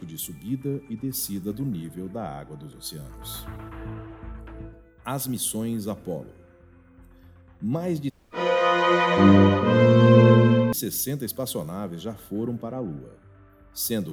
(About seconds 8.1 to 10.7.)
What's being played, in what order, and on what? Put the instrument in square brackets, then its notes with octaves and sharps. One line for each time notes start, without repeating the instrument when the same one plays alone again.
[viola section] F3 B4 D#5
[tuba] G2
[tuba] A#2 [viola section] A3 C5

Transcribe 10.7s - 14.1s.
60 espaçonaves já foram para a Lua, sendo